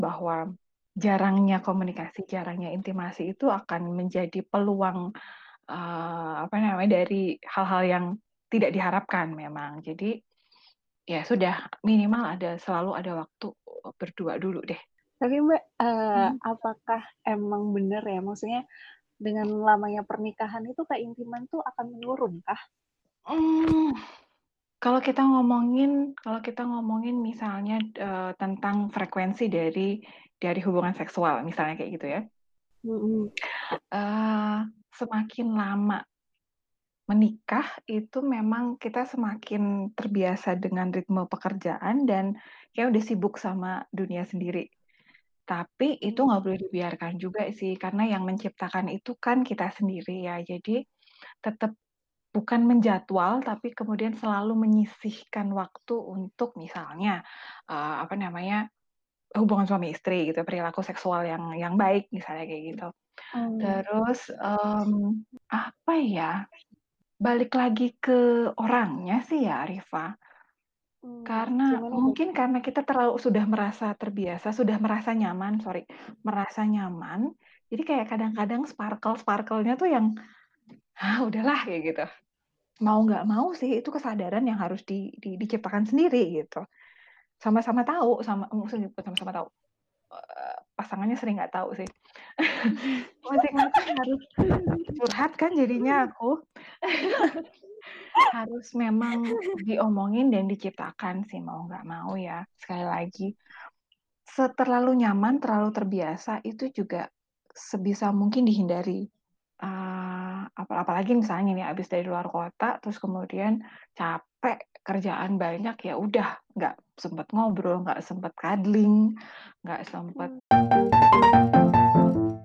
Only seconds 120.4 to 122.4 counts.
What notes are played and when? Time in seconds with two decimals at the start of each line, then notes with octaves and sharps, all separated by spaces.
120.51 A#2 G5
120.71 G3 A#3 G5
120.92 A#2 A5
121.02 A5
121.13 G3 A#3 C6
121.22 A#5
121.33 A#2 G5
121.53 F3 A3 C4 G5
121.74 A#2 A5
121.95 F3 A3 C4
122.15 A2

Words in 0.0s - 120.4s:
bahwa jarangnya komunikasi jarangnya intimasi itu akan menjadi peluang uh, apa namanya dari hal-hal yang tidak diharapkan memang. Jadi ya sudah minimal ada selalu ada waktu berdua dulu deh. Tapi mbak uh, hmm. apakah emang benar ya? Maksudnya dengan lamanya pernikahan itu keintiman tuh akan menurun kah? Hmm, kalau kita ngomongin kalau kita ngomongin misalnya uh, tentang frekuensi dari dari hubungan seksual misalnya kayak gitu ya. Mm-hmm. Uh, semakin lama menikah itu memang kita semakin terbiasa dengan ritme pekerjaan dan kayak udah sibuk sama dunia sendiri tapi itu nggak boleh dibiarkan juga sih, karena yang menciptakan itu kan kita sendiri ya. Jadi tetap bukan menjadwal, tapi kemudian selalu menyisihkan waktu untuk misalnya uh, apa namanya hubungan suami istri gitu, perilaku seksual yang yang baik misalnya kayak gitu. Hmm. Terus um, apa ya? Balik lagi ke orangnya sih ya, Rifa Hmm, karena mungkin karena kita terlalu sudah merasa terbiasa, sudah merasa nyaman, sorry, merasa nyaman. Jadi kayak kadang-kadang sparkle-sparklenya tuh yang, ah udahlah kayak gitu. Mau nggak mau sih itu kesadaran yang harus di, di, diciptakan sendiri gitu. Sama-sama tahu, sama sama-sama tahu. Uh, pasangannya sering nggak tahu sih. Masing-masing harus curhat kan jadinya aku. Harus memang diomongin dan diciptakan sih mau nggak mau ya. Sekali lagi seterlalu nyaman terlalu terbiasa itu juga sebisa mungkin dihindari. Uh, apalagi misalnya nih abis dari luar kota terus kemudian capek kerjaan banyak ya udah nggak sempet ngobrol nggak sempet cuddling nggak sempet